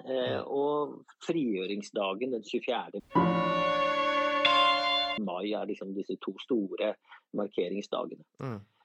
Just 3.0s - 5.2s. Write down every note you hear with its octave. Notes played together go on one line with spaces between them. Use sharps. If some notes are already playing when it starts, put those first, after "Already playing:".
A1 F3 D4 C#5 B5
F5 C6